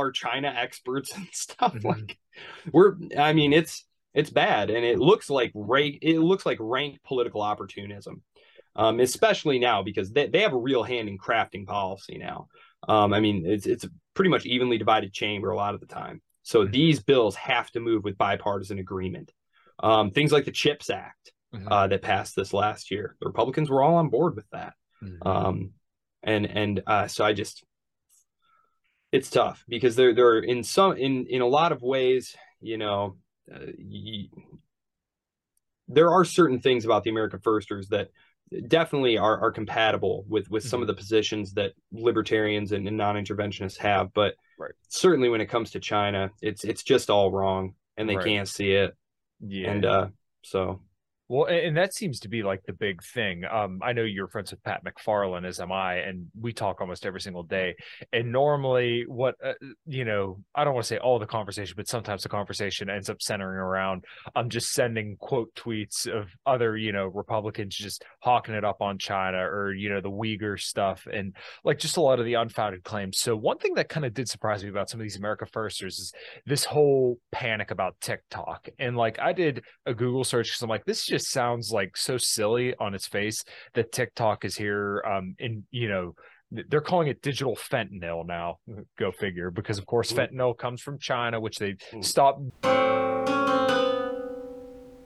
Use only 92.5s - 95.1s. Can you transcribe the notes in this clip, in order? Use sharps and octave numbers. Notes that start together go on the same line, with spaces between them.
A2 F#3 C4
C#4
C4
B3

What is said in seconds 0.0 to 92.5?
our China experts and stuff. Mm-hmm. Like, we're, I mean, it's it's bad, and it looks like rank, it looks like rank political opportunism, um, especially now because they they have a real hand in crafting policy now. Um, I mean, it's it's a pretty much evenly divided chamber a lot of the time. So mm-hmm. these bills have to move with bipartisan agreement. Um, things like the CHIPS Act mm-hmm. uh, that passed this last year, the Republicans were all on board with that. Mm-hmm. Um, and and uh, so I just, it's tough because there there are in some in in a lot of ways, you know, uh, you, there are certain things about the America Firsters that definitely are, are compatible with with mm-hmm. some of mm-hmm. the positions that libertarians and, and non-interventionists have but right. certainly when it comes to china it's it's just all wrong and they right. can't see it yeah and uh so well, and that seems to be like the big thing. Um, I know you're friends with Pat McFarland, as am I, and we talk almost every single day. And normally, what uh, you know, I don't want to say all the conversation, but sometimes the conversation ends up centering around I'm um, just sending quote tweets of other you know Republicans just hawking it up on China or you know the Uyghur stuff and like just a lot of the unfounded claims. So one thing that kind of did surprise me about some of these America Firsters is this whole panic about TikTok. And like I did a Google search because I'm like, this just just sounds like so silly on its face that TikTok is here. Um, and you know, they're calling it digital fentanyl now. Go figure, because of course fentanyl comes from China, which they stopped.